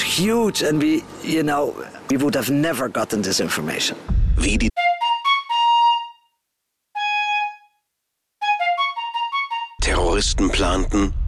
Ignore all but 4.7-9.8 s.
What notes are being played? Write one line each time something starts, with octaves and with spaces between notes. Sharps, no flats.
F5
A#5
C#6
A#5
G#5
G#5
F5
C#6
A#5
A#5
C#6
A#5